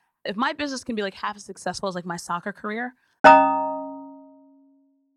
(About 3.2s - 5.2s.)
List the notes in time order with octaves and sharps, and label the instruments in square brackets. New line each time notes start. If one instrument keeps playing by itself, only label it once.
[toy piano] C#4 D#5 A#5 D#6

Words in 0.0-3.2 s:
if my business can be like half as successful as like my soccer career